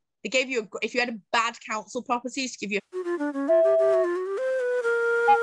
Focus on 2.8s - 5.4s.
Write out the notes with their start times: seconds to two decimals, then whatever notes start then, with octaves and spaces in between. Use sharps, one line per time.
2.93 F#4
3.04 F4
3.19 D4
3.33 C#4
3.48 F4 E5
3.64 G4
3.78 G4
3.94 F#4
4.04 F4
4.16 F#4
4.26 G4
4.38 C5
4.60 B4
4.83 A#4
5.27 G#5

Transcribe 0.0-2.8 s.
they gave you a, if you had a bad council property to give you a